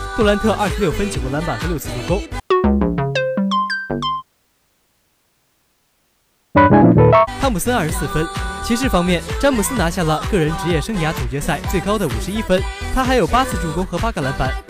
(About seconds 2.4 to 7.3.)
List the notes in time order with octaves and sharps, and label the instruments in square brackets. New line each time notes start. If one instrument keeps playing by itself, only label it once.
[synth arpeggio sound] F#4
C#2
A#1
C#3
C5
G3
C6
G6
G1
C6
[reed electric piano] E2 G2 D4 C#5 B5 F#6
C2 F#2 G#3 D4 E4 G#5
A#2 F3 B3 C#4 D4 E4
D#2 A#2 A4 B4
E5 A#5 C#6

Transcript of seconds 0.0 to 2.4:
杜兰特二十六分、九个篮板和六次助攻；